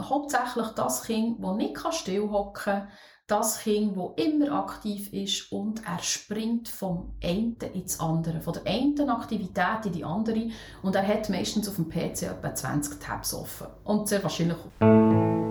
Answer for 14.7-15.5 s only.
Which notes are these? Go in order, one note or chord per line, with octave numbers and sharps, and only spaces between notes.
A2 A3
E3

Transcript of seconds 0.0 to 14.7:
hauptsächlich das Kind, das nicht stillhocken kann, das Kind, das immer aktiv ist und er springt vom einen ins andere, von der einen Aktivität in die andere und er hat meistens auf dem PC etwa 20 Tabs offen und sehr wahrscheinlich auf